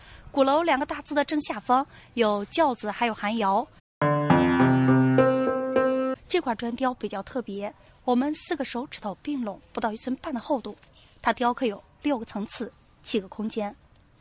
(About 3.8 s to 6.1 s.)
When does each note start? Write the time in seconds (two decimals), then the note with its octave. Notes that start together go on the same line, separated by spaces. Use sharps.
4.02 D3
4.30 F2
4.60 C3
4.88 C3
5.18 C4
5.47 C4
5.76 C4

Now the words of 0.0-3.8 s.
鼓楼两个大字的正下方有轿子，还有寒窑。